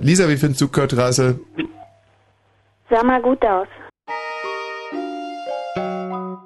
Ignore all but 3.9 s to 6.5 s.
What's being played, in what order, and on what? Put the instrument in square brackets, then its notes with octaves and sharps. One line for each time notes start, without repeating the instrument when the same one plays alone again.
[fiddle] A#4 D#5 [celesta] G#5 A#5 B6
[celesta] G4 C#6
[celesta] D4 F4 F#4 [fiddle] F5
[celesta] C5 D5 G#5
[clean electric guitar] F#3 [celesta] D#5 G5
[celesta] F#5 B5 D#6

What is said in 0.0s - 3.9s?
Lisa, wie findest du Kurt Russell? Sah mal gut aus.